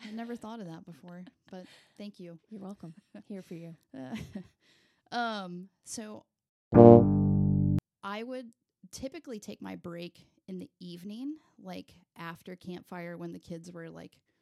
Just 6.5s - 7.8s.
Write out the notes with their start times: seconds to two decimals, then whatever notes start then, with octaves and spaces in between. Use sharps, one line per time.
6.74 G1 G2 A#2 D3